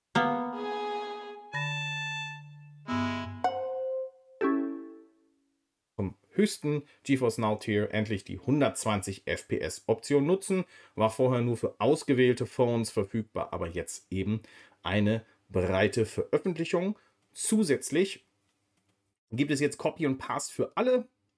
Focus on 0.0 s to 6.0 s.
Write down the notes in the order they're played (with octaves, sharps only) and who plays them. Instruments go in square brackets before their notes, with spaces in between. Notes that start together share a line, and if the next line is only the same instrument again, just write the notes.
[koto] A#3 B3
[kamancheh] G#4 G#5
[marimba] D3 B5 A#6 [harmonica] A5
[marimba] G2 B3 [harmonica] G#3 E4
[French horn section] C5 [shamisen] F#5
[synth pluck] C#4 E4 G4 A4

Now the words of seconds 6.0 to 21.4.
im höchsten GeForce Now Tier endlich die 120 FPS Option nutzen. War vorher nur für ausgewählte Phones verfügbar, aber jetzt eben eine breite Veröffentlichung. Zusätzlich gibt es jetzt Copy und Paste für alle.